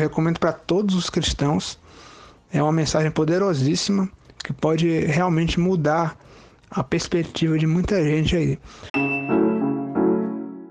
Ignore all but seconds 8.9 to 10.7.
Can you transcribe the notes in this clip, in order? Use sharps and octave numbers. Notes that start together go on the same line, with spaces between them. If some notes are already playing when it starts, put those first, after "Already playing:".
C#3 E7
F#3 A3 C#4 E4
C#3
F#3 A3 C#4 E4